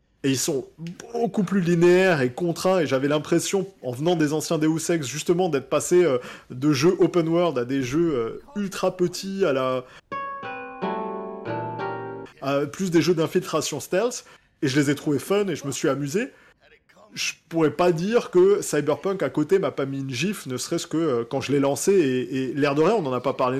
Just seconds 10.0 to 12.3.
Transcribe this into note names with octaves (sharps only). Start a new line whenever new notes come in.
C#5
C4 B4
F#3 G3 A3 E4
A#2 E3 D4
C#4 G4 A#4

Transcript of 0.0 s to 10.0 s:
et ils sont beaucoup plus linéaires et contraints. Et j'avais l'impression, en venant des anciens Deus Ex, justement, d'être passé de jeux open world à des jeux ultra petits, à, la,